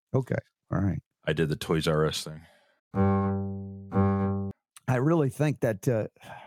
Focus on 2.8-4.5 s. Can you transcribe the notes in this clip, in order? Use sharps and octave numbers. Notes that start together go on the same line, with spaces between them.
G2
G2